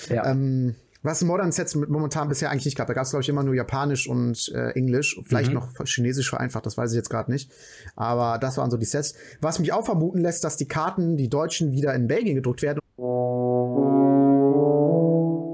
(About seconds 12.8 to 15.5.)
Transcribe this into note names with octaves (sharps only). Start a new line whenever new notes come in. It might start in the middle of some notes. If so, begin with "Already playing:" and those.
B2
C#3
D3
E3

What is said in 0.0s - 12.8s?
Ja. Ähm, was Modern Sets momentan bisher eigentlich nicht gab. Da gab es, glaube ich, immer nur Japanisch und äh, Englisch. Vielleicht mhm. noch Chinesisch vereinfacht, das weiß ich jetzt gerade nicht. Aber das waren so die Sets. Was mich auch vermuten lässt, dass die Karten, die Deutschen, wieder in Belgien gedruckt werden